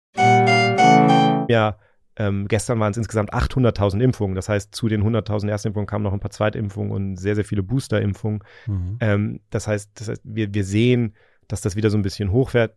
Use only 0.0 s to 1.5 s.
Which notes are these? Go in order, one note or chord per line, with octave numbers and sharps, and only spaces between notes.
A#2 G3 F#5
F5
C#3 E3 A3 F#5
G5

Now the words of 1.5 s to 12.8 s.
ja ähm, gestern waren es insgesamt 800.000 Impfungen. Das heißt, zu den 100.000 Erstimpfungen kamen noch ein paar Zweitimpfungen und sehr, sehr viele Boosterimpfungen. Mhm. Ähm, das heißt, das heißt wir, wir sehen, dass das wieder so ein bisschen hochfährt.